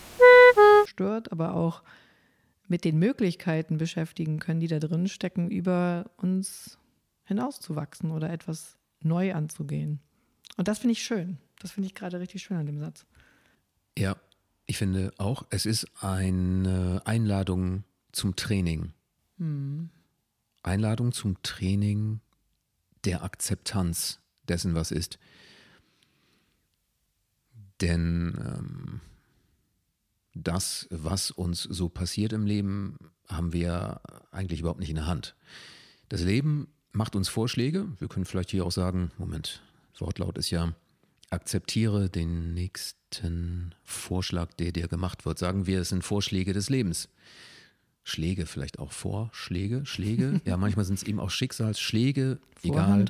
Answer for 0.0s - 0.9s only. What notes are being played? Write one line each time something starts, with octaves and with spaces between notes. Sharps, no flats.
B4
G#4